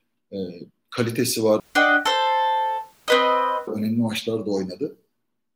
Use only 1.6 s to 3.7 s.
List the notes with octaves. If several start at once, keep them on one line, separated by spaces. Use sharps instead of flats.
D4 F#4 G4 D#5
A4 C5
C4 B4 D#5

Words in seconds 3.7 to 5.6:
Önemli maçlarda oynadı.